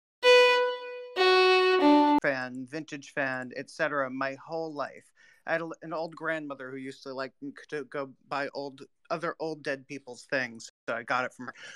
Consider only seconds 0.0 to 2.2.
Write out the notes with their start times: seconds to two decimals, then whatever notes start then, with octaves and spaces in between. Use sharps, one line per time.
0.23 B4
1.17 F#4
1.81 D4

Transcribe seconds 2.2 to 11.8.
fan, vintage fan, etc. my whole life. I had an old grandmother who used to like to go buy old other old dead people's things, so I got it from her.